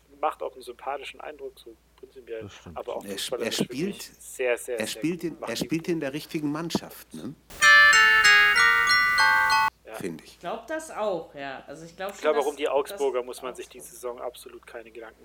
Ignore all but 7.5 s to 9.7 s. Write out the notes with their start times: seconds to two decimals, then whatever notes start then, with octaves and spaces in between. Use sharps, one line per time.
7.62 D5 E6 G6 C7 D#7 G7
7.93 A4 F#6 A#6 C#7 F7
8.24 G#4 F#6 A#6 C#7 F7
8.55 A#4 D6 F#6 B6
8.87 D6 F#6 B6
9.18 C5 A5 C#6 F#6
9.50 A5 C#6 F#6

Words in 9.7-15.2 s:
Ja. finde ich. Ich glaube das auch, ja. Also ich glaube auch um die Augsburger muss man sich die Saison absolut keine Gedanken